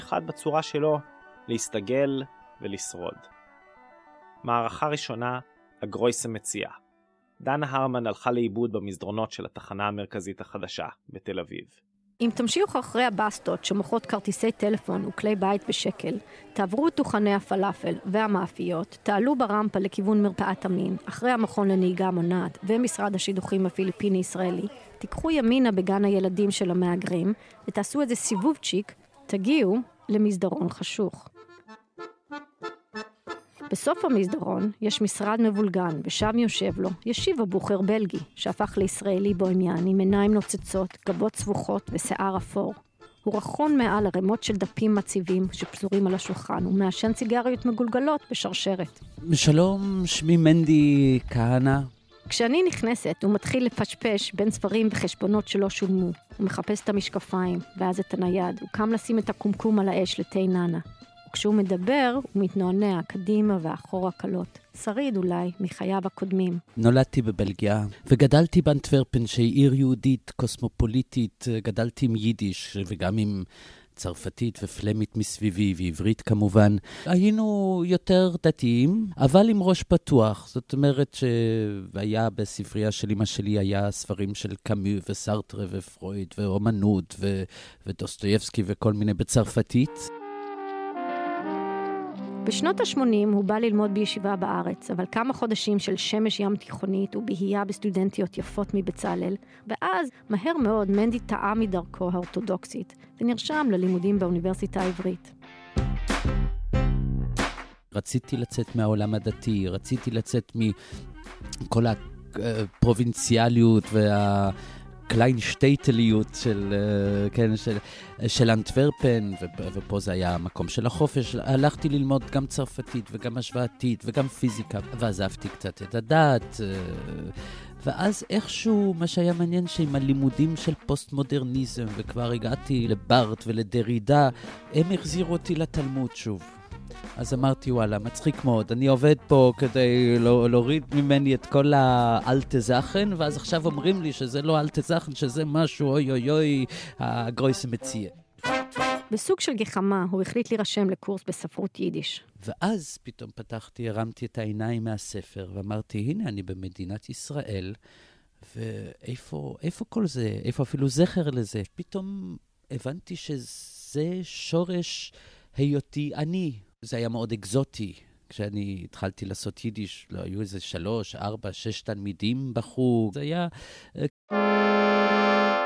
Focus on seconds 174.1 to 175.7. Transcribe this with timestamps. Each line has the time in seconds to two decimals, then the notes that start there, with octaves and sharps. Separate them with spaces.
174.31 G#3 C4 F4 A4 D5
175.10 G#3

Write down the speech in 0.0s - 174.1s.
אחד בצורה שלו להסתגל ולשרוד. מערכה ראשונה, הגרויסה מציאה. דנה הרמן הלכה לאיבוד במסדרונות של התחנה המרכזית החדשה, בתל אביב. אם תמשיכו אחרי הבסטות שמוכרות כרטיסי טלפון וכלי בית בשקל, תעברו את דוכני הפלאפל והמאפיות, תעלו ברמפה לכיוון מרפאת המין, אחרי המכון לנהיגה מונעת ומשרד השידוכים הפיליפיני-ישראלי, תיקחו ימינה בגן הילדים של המהגרים ותעשו איזה סיבוב צ'יק, תגיעו למסדרון חשוך. בסוף המסדרון יש משרד מבולגן, ושם יושב לו ישיבה בוכר בלגי, שהפך לישראלי בוהמיין, עם עיניים נוצצות, גבות סבוכות ושיער אפור. הוא רכון מעל ערימות של דפים מציבים שפזורים על השולחן, ומעשן סיגריות מגולגלות בשרשרת. שלום, שמי מנדי כהנא. כשאני נכנסת, הוא מתחיל לפשפש בין ספרים וחשבונות שלא שולמו. הוא מחפש את המשקפיים, ואז את הנייד. הוא קם לשים את הקומקום על האש לתה נאנה. וכשהוא מדבר, הוא מתנוענע קדימה ואחורה קלות. שריד אולי מחייו הקודמים. נולדתי בבלגיה, וגדלתי באנטוורפן, שהיא עיר יהודית, קוסמופוליטית. גדלתי עם יידיש, וגם עם צרפתית ופלמית מסביבי, ועברית כמובן. היינו יותר דתיים, אבל עם ראש פתוח. זאת אומרת שהיה בספרייה של אמא שלי, היה ספרים של קאמי וסרטרה ופרויד ואומנות ו... ודוסטויבסקי וכל מיני בצרפתית. בשנות ה-80 הוא בא ללמוד בישיבה בארץ, אבל כמה חודשים של שמש ים תיכונית ובהייה בסטודנטיות יפות מבצלאל, ואז, מהר מאוד, מנדי טעה מדרכו האורתודוקסית, ונרשם ללימודים באוניברסיטה העברית. רציתי לצאת מהעולם הדתי, רציתי לצאת מכל הפרובינציאליות וה... קליינשטייטליות של, אה, כן, של, של אנטוורפן, ופה זה היה המקום של החופש. הלכתי ללמוד גם צרפתית וגם השוואתית וגם פיזיקה, ועזבתי קצת את הדת. אה, ואז איכשהו, מה שהיה מעניין, שעם הלימודים של פוסט-מודרניזם, וכבר הגעתי לבארט ולדרידה, הם החזירו אותי לתלמוד שוב. אז אמרתי, וואלה, מצחיק מאוד. אני עובד פה כדי לא, להוריד ממני את כל האלטה זכן, ואז עכשיו אומרים לי שזה לא אלטה זכן, שזה משהו, אוי אוי אוי, הגרויס מציע. בסוג של גחמה, הוא החליט להירשם לקורס בספרות יידיש. ואז פתאום פתחתי, הרמתי את העיניים מהספר, ואמרתי, הנה, אני במדינת ישראל, ואיפה כל זה? איפה אפילו זכר לזה? פתאום הבנתי שזה שורש היותי אני, זה היה מאוד אקזוטי. כשאני התחלתי לעשות יידיש, לא, היו איזה שלוש, ארבע, שש תלמידים בחוג. זה היה uh,